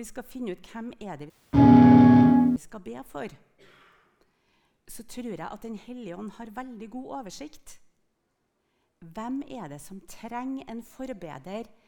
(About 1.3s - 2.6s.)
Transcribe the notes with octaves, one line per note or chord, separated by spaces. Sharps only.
E2 G#2 B2 D#3 C#4